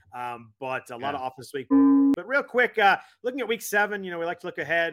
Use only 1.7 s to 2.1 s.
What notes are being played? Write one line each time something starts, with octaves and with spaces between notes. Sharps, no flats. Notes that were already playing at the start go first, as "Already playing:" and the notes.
Already playing: C#4 C5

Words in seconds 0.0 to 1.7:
um, but a lot of offense this week.